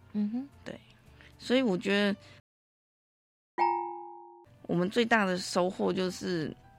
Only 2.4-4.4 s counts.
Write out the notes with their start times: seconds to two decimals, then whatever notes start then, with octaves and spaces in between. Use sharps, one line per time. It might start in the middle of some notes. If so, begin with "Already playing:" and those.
3.58 F4 G5 G#5 A#5